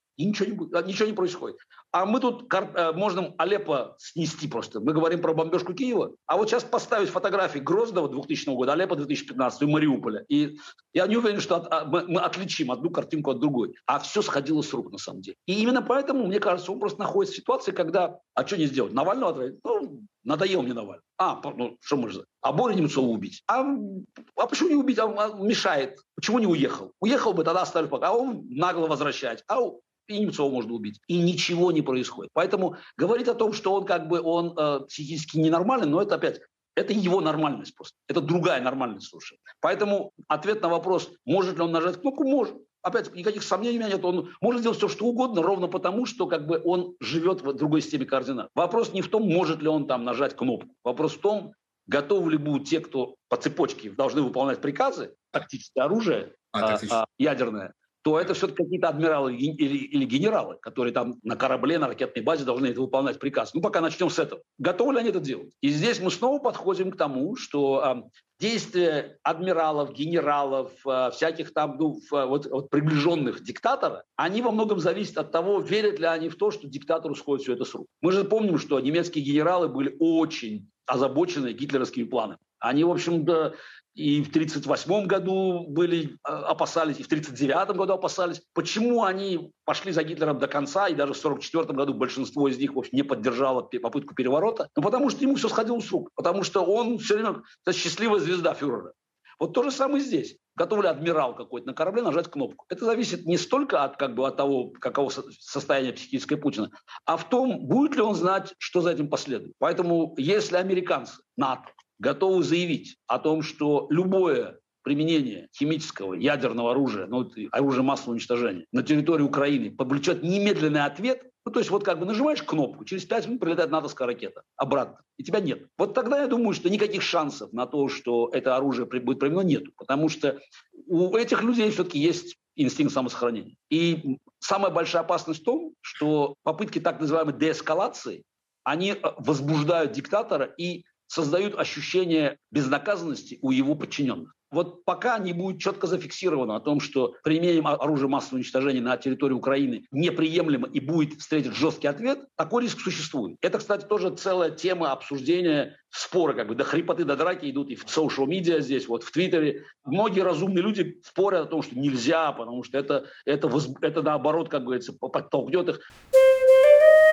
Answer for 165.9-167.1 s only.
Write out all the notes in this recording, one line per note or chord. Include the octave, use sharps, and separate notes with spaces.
C5
C5
D5
D#5